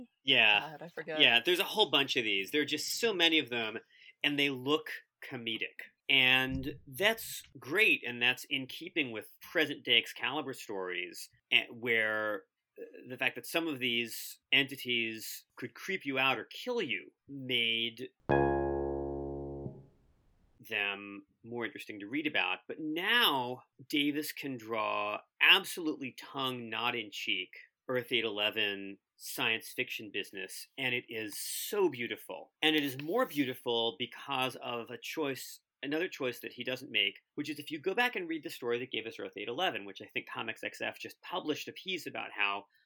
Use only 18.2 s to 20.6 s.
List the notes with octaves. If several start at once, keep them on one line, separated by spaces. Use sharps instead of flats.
C#2 G#5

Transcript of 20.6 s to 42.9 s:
them more interesting to read about. But now Davis can draw absolutely tongue not in cheek Earth 811 science fiction business, and it is so beautiful. And it is more beautiful because of a choice, another choice that he doesn't make, which is if you go back and read the story that gave us Earth 811, which I think Comics XF just published a piece about how